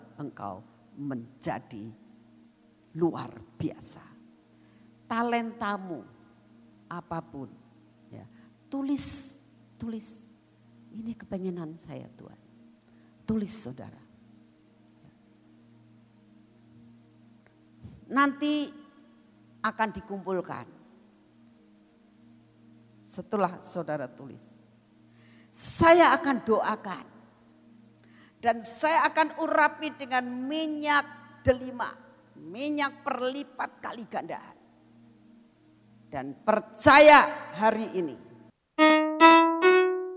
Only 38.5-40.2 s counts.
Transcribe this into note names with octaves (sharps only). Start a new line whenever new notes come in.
D#4
E4
F#4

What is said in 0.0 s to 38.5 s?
engkau menjadi luar biasa talentamu apa pun ya tulis tulis ini kepengenan saya Tuhan tulis saudara nanti akan dikumpulkan setelah saudara tulis. Saya akan doakan. Dan saya akan urapi dengan minyak delima. Minyak perlipat kali gandaan. Dan percaya hari ini